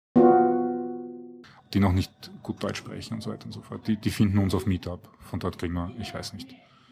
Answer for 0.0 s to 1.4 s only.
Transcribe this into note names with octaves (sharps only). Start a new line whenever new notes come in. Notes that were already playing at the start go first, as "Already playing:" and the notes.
B3 F4 F#4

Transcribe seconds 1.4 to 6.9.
die noch nicht gut Deutsch sprechen und so weiter und so fort. Die, die finden uns auf Meetup. Von dort kriegen wir, ich weiß nicht.